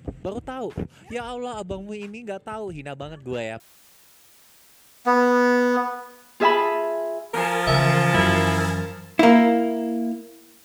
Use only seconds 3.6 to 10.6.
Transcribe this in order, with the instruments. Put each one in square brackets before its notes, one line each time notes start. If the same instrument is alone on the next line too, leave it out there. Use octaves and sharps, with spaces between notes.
[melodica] B3
[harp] F4 G#4 E5 G#5 A5 B5
[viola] F3 A5 [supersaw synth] A#4 G#5
[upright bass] C#3 E3 [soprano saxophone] E5
[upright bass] F#2 E3 [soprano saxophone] E4
[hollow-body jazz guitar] A#3 E4